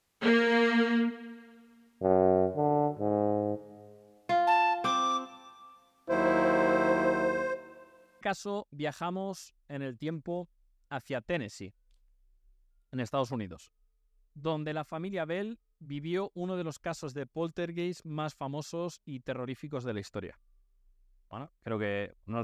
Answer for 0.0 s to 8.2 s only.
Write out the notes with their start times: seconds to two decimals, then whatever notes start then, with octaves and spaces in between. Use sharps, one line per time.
0.22 A#3
2.02 F#2
2.56 D3
2.99 G#2
4.29 F4
4.47 A5
4.84 C4 D6
6.09 D#2 F#3 E4 C5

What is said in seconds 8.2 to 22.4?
caso viajamos en el tiempo hacia Tennessee, en Estados Unidos, donde la familia Bell vivió uno de los casos de poltergeist más famosos y terroríficos de la historia. Bueno, creo que no